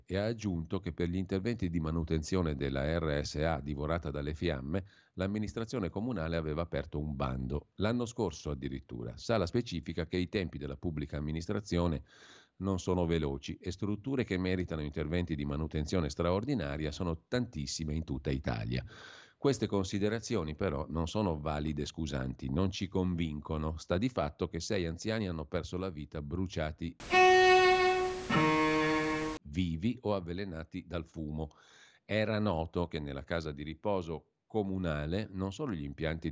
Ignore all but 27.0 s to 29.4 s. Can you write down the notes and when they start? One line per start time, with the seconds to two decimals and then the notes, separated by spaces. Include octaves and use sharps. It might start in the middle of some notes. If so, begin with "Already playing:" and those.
27.11 F#4
28.30 D#3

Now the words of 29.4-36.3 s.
vivi o avvelenati dal fumo. Era noto che nella casa di riposo comunale non solo gli impianti